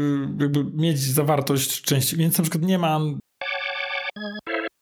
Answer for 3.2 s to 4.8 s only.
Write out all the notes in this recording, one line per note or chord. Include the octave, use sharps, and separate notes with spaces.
C#5 F#5 G5 A5 D6
G#3 G#6
E4 A4 C5 C#5 E5 F5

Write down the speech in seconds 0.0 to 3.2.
jakby mieć zawartość części, więc na przykład nie ma